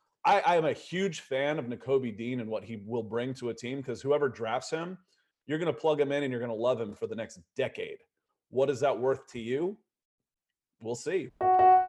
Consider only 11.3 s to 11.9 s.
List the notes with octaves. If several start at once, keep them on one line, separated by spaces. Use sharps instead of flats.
F#4
F#4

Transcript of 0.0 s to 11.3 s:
I, I am a huge fan of Nakobe Dean and what he will bring to a team because whoever drafts him, you're going to plug him in and you're going to love him for the next decade. What is that worth to you? We'll see.